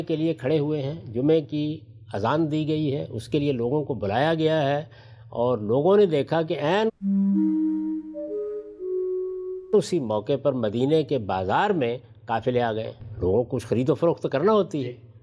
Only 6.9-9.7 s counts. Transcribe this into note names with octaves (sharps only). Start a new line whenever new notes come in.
G3
D#4
D5
G#4
F#4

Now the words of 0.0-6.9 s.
کے لیے کھڑے ہوئے ہیں۔ جمعے کی اذان دی گئی ہے۔ اس کے لیے لوگوں کو بلایا گیا ہے۔ اور لوگوں نے دیکھا کہ عین